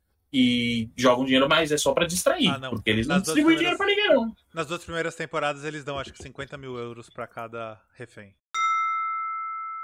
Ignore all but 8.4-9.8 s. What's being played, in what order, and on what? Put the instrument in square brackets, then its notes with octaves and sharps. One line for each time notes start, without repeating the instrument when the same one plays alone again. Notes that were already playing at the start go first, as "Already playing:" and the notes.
[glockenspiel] E6 C7